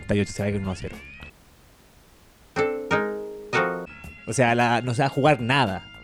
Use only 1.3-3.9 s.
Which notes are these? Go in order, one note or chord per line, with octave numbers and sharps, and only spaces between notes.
C4 D4 A4
G#3 D#4 A#4
F3 C4 F#4 A4 A#4 D#5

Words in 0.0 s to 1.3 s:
88 se va a ir 1-0.